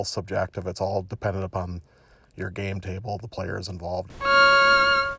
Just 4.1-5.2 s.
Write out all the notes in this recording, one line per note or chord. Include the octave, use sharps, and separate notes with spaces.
C#5 F6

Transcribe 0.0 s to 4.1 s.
subjective. It's all dependent upon your game table, the players involved,